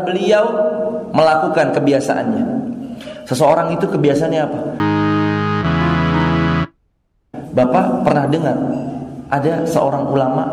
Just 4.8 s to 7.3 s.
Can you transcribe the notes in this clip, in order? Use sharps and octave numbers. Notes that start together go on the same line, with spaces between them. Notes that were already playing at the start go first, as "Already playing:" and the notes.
Already playing: G#2 D#3 G#3 D#4
E2 C#3 E3 G#3 B3 E4
F4
E4
D#4
E4
E4